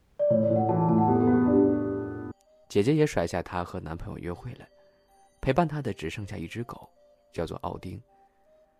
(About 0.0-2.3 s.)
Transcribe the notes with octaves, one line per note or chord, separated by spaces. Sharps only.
D5
A2 C#5
D5
A2
F#5
E3 A5
A2 A5
F#5
B3 G4
A4
G4
B3
G4
D4